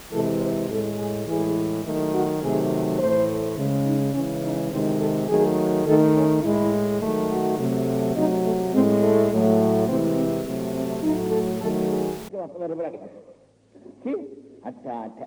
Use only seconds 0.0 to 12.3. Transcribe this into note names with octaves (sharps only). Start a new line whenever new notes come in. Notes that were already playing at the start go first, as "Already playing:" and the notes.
C3 E3 G#3 A4
C5
A2 G#3 A4
G#4
A2 E3 G#3 G#4
D#3 F#3 A3
F#4
C3 D#3 F#3 A3 G#4
A2 E3 A3 C5
C#3 G#3
D#4
C#3 E3 G#3 C#4
D#4
C3 D#3 G#3 C5
A4
D#3 F#3 A3 G#4
D#3 A3 A4
C#4
A2 G#3 E4
D#3 F#3 A3
F#4
C3 F#3 A3
C3 F#3 A3 D#4
A3
A2 G#3 C4
A3
A2 F#3 A3
C3 E3 G#3 C4
C4
C3 F#3 A3
C4
A2 F#3 A3 D#4
A4
D#3 F#3 A3 A4
G#4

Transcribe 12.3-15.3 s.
kıvafları bırakma. Ki hatta